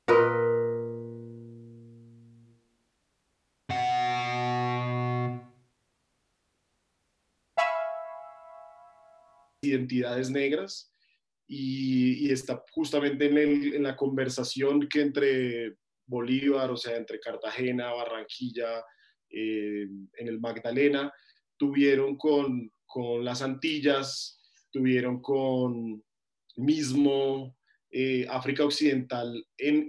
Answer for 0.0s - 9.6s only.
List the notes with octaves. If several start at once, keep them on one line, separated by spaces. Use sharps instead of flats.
A#2 A#4 B4 D#5
B2 F#5
E5 F5 G#5 B5 C#6 E6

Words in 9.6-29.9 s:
identidades negras. Y, está justamente en, la conversación que entre Bolívar, o sea, entre Cartagena, Barranquilla, eh, en el Magdalena, tuvieron con, con las Antillas, tuvieron con mismo eh, África Occidental, en,